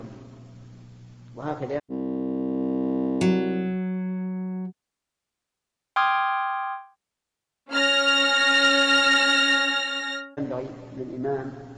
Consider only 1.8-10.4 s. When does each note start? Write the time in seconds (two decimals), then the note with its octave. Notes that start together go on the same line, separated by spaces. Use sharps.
1.90 C2
3.21 F#3
5.96 G5 C6 D6 D#6 F6 G#6
7.71 C#4 F6 A#6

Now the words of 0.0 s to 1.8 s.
به. وهكذا